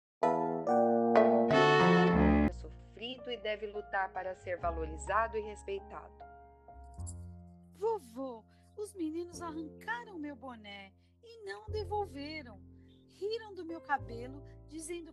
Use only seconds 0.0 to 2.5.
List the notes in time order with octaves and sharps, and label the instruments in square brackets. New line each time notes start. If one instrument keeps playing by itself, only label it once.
[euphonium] E2 [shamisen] B4 [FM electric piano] E5 F5 A5
[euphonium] A#2 [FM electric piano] D5 F#5 G5
[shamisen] A3 E5
[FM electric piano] D3 C4 [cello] F#4 A4 [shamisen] E5
[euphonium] F2 [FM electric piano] F3 A#5 [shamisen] G3
[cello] D2